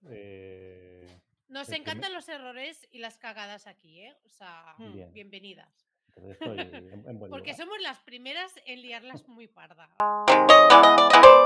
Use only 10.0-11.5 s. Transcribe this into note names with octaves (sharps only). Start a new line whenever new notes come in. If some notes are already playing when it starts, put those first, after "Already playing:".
Already playing: G#3
C3 D#3 G#3
C#5 D#5
E3 G#3 B3 D5
D#5
D5
E3 G#3 B3 D#5
C5 D5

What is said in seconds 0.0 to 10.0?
Eh, Nos encantan los errores y las cagadas aquí, ¿eh? O sea, bienvenidas. Porque somos las primeras en liarlas muy parda.